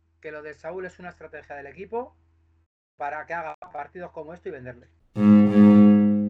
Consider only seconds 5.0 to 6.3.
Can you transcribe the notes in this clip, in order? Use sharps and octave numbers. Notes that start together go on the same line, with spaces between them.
G#2
G#2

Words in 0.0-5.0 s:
que lo de Saúl es una estrategia del equipo para que haga partidos como esto y venderle.